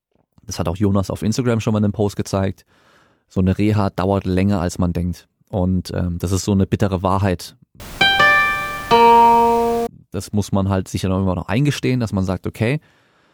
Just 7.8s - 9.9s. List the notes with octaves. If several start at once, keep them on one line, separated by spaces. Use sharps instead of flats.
G5
D5
A#3